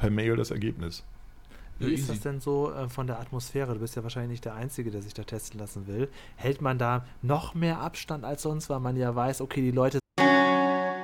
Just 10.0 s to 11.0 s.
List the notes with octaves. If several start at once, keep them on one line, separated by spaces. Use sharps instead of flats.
F#3 C#4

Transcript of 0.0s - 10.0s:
per Mail das Ergebnis. Wie ist das denn so äh, von der Atmosphäre? Du bist ja wahrscheinlich nicht der Einzige, der sich da testen lassen will. Hält man da noch mehr Abstand als sonst, weil man ja weiß, okay, die Leute